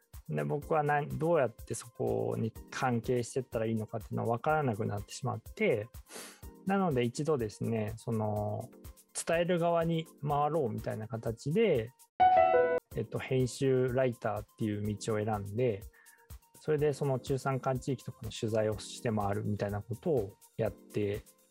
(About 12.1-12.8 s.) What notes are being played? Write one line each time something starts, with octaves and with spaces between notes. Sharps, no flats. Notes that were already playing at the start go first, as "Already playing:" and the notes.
F#5
E5
B4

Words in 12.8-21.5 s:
えっと、編集ライターっていう道を選んでそれでその中山間地域とかの取材をして回るみたいなことをやって